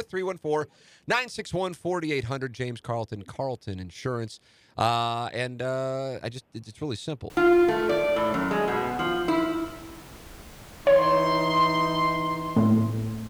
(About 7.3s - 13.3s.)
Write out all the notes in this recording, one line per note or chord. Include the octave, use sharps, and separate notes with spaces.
F4
A3
D5
A2
F#2
G#3
B2
F3
E4
E3 D#4 C#5 C6
A2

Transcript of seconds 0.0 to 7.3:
314 961 4800. James Carlton, Carlton Insurance. Uh, and uh, I just, it's really simple.